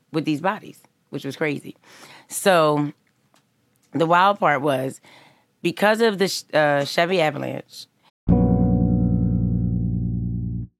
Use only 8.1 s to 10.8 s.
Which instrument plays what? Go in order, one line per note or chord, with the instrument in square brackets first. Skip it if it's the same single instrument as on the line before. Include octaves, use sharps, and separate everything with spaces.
[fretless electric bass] A#1 F#2 F#3 B3